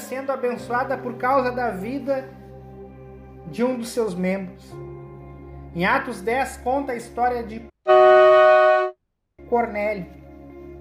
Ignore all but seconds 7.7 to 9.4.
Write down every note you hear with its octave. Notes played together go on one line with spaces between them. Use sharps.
F#4 D#5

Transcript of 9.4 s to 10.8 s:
Cornélio,